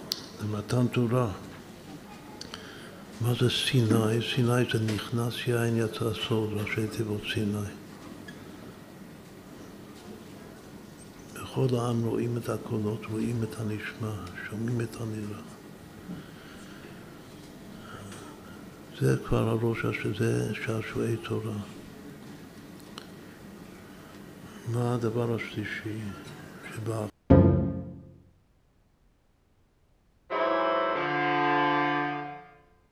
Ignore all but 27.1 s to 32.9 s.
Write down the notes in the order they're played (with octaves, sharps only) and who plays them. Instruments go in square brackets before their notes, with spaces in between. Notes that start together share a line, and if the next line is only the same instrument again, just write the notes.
[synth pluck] C#2 F#2 A2 C#3 F3
[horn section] G#2 E3 F#3 E4 C5 D5
D3 F3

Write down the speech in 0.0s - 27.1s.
למתן תורה. מה זה סיני? סיני זה נכנס יין יצא סוד, ראשי תיבות סיני. בכל העם רואים את הקולות, רואים את הנשמע, שומעים את הנראה. זה כבר הראש, שזה שעשועי תורה. מה הדבר השלישי שבא